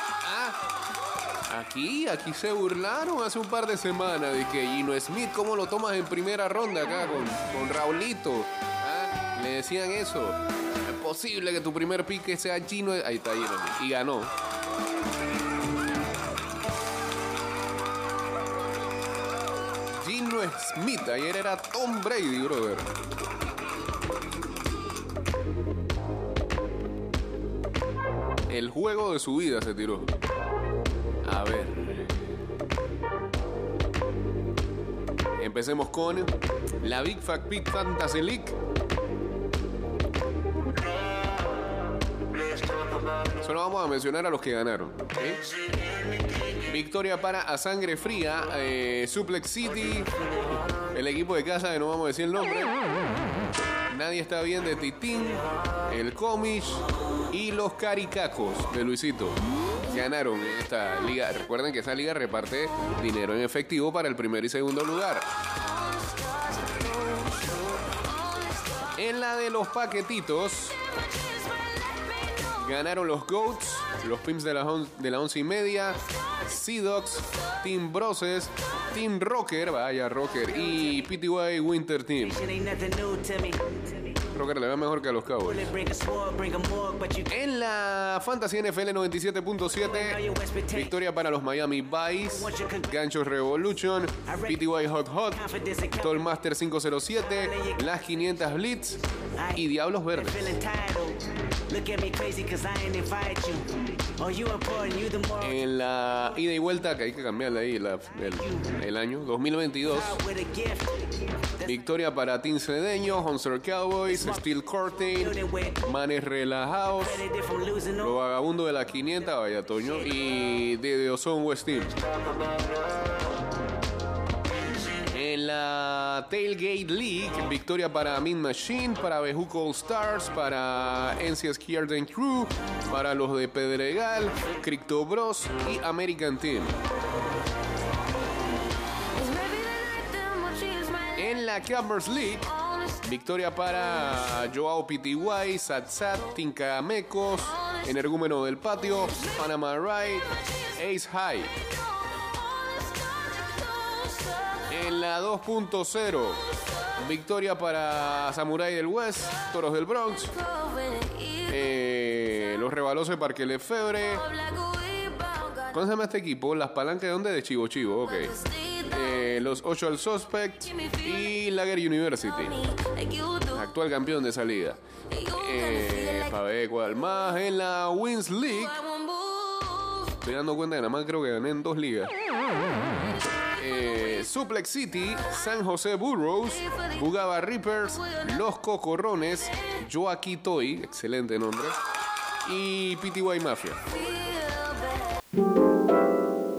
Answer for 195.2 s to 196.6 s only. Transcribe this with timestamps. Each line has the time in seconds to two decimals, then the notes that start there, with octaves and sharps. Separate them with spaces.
195.33 F#3 G3 A3 G4
195.56 C4 D#4 G#4 A4 C5
195.88 E4 G4 B4 C#5 E5 F5